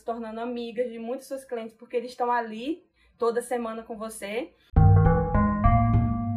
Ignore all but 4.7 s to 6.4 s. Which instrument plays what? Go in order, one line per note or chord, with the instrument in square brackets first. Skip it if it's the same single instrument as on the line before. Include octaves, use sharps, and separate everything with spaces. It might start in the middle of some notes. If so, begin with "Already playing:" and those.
[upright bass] G2 [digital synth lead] D#3
[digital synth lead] D#3
[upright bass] G#2 [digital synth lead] E3
[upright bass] G#2 [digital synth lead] G#3
[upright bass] A2 [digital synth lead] A#3
[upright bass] G#2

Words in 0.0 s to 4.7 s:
tornando amiga de muitos dos seus clientes porque eles estão ali toda semana com você